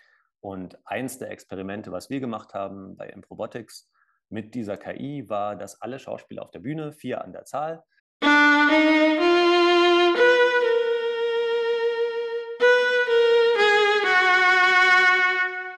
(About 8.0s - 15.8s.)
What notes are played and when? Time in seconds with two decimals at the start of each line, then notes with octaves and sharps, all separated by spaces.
8.22 D4
8.70 D#4
9.20 F4
10.16 B4
10.66 A#4
12.60 B4
13.08 A#4
13.57 G#4
14.05 F#4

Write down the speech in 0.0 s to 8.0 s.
Und eins der Experimente, was wir gemacht haben bei Improbotics mit dieser KI, war, dass alle Schauspieler auf der Bühne, vier an der Zahl,